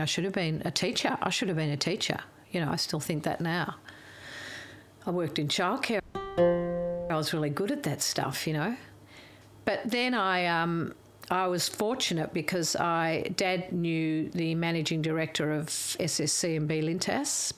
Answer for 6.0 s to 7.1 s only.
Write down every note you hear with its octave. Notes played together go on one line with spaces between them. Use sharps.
G4
F3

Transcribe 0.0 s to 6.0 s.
I should have been a teacher. I should have been a teacher. You know, I still think that now. I worked in childcare.